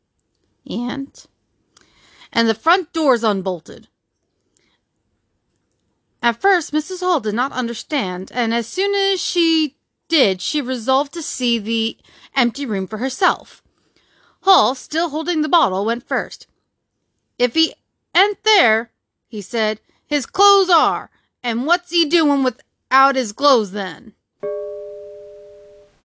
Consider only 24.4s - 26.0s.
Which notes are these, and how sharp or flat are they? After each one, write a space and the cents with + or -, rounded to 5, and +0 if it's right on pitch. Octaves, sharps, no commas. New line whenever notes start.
G#4 +0 D5 +20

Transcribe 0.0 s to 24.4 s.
Aunt? And the front door's unbolted. At first, Mrs. Hall did not understand, and as soon as she did, she resolved to see the empty room for herself. Hall, still holding the bottle, went first. If he ain't there, he said, his clothes are, and what's he doing without his clothes then?